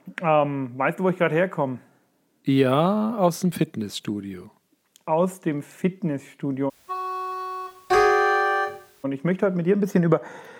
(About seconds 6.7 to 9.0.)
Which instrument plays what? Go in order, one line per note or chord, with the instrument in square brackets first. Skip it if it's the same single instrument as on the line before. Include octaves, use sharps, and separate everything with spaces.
[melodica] F#4
[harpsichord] F#4 G#4 [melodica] D5 G5